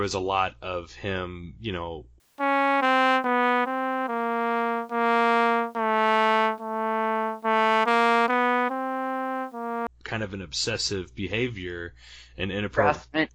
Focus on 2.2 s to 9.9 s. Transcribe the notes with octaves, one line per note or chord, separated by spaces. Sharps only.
C#4
C4
B3
C4
A#3
A#3
A3
A3
A3
A#3
B3
C4
A#3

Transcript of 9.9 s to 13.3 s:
kind of an obsessive behavior and inappropriate,